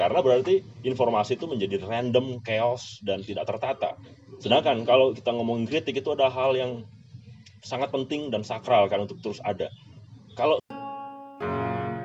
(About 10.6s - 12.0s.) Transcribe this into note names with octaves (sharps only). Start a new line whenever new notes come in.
C#4
F#2 A#2 C#3 F4 G#4